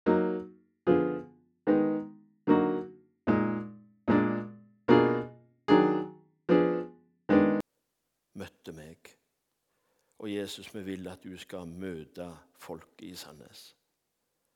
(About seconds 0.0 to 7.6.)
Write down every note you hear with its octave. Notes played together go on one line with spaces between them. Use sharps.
F#3 A#3 D#4
D3 F3 B3 F4 G#4
D#3 G#3 B3 D#4
D3 F#3 A#3 D#4 F#4
A#2 G#3 D#4
A#2 G#3 D4
B2 A#3 D4 F4 G#4
D#3 F#3 D4 G#4
F3 B3 D4 G#4
D#3 G#3 B3 D4